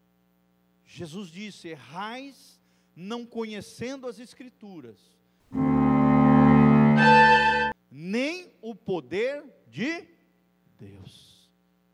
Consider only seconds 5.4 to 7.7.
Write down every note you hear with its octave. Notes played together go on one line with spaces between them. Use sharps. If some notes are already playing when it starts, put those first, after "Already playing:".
D2 C4
B4 A5 G6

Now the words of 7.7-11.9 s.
nem o poder de Deus.